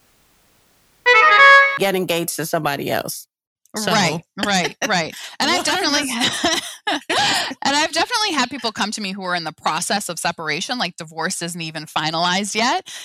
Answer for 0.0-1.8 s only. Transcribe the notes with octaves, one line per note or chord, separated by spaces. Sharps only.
B4
A4
D#5
G#4
C#5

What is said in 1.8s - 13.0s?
get engaged to somebody else. So. Right, right, right. And I've definitely and I've definitely had people come to me who are in the process of separation, like divorce isn't even finalized yet.